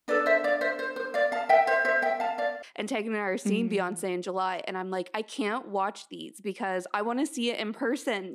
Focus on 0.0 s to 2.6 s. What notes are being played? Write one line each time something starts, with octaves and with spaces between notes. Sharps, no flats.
D4 A4 B4 D5
C5 E5
D5 F5
C5 E5
C5
C5
D5 F5
F5 A5
E5 G5
C5 E5
C5 E5
E5 G5
F5 A5
D5 F5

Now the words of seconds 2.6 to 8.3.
And Tegan and I are seeing Mhm. Beyonce in July. And I'm like, I can't watch these because I want to see it in person.